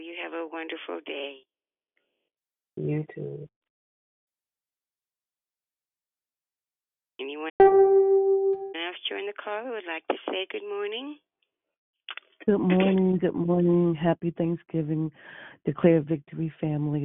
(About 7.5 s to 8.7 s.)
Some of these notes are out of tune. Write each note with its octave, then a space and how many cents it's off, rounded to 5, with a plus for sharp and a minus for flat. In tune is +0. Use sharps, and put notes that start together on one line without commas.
G4 -10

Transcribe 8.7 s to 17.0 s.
else join the call who would like to say good morning? Good morning, good morning. Happy Thanksgiving. Declare victory, family.